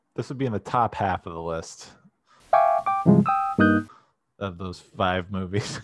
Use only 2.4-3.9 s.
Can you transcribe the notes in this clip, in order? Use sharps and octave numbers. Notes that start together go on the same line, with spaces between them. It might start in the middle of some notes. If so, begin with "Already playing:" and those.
E5 F5 G5 G#5 C#6 D6
G5 D6
G2 C3 E3 F3 G3 G#3
G5 D#6 E6
G2 A#3 D#4 D#6 F#6 G6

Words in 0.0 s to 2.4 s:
this would be in the top half of the list